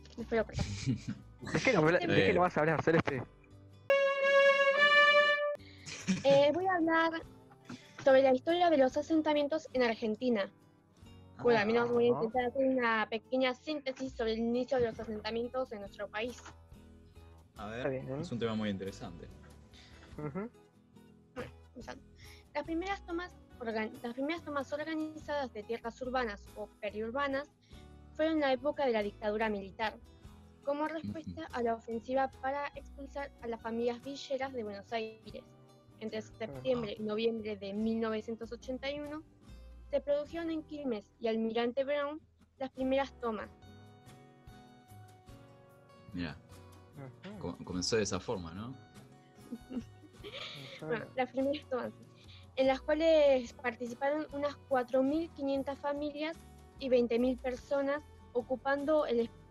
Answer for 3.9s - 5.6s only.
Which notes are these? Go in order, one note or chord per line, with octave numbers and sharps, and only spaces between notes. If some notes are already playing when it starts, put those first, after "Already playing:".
Already playing: C#5
C#5
D5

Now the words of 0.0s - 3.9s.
Después lo corto. ¿De qué, habla- de qué Eh. nos vas a hablar, Celeste?